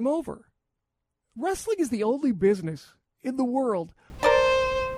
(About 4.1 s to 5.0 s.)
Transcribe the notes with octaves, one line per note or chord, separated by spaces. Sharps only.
A#4 C5 D5 A5